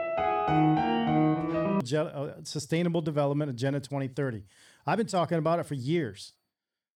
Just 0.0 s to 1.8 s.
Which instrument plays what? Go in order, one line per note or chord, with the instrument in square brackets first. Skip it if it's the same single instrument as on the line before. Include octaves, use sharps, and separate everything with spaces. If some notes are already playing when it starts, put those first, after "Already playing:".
Already playing: [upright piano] E5
[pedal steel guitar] G#4 [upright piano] F#5
[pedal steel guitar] D#3 [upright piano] F#5
[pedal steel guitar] A#3 [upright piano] G5
[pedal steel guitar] D#3 [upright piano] F#5
[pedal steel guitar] E3
[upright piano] D#5
[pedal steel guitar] G3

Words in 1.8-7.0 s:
Je- uh, sustainable development agenda 2030. I've been talking about it for years.